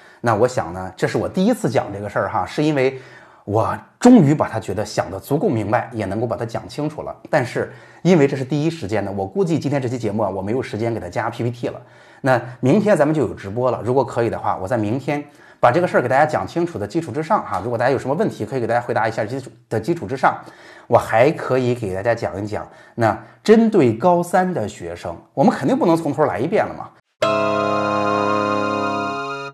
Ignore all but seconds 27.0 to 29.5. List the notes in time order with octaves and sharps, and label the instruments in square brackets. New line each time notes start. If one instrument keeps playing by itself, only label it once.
[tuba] G#2 [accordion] C#3 D#6 F6 [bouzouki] E5 [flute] C6